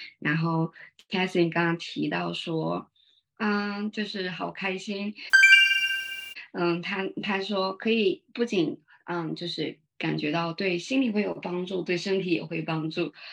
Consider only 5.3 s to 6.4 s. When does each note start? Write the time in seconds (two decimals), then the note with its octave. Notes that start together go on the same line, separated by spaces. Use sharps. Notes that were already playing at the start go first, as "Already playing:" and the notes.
5.33 G6
5.43 D7
5.52 F7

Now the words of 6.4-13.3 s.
嗯，他他说可以不仅嗯，就是。感觉到对心理会有帮助，对身体也会帮助，